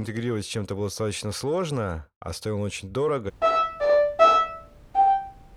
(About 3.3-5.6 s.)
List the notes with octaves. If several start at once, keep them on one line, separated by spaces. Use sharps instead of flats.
E5
D5
E5
G5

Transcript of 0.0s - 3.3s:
интегрировать с чем-то было достаточно сложно, а стоило он очень дорого,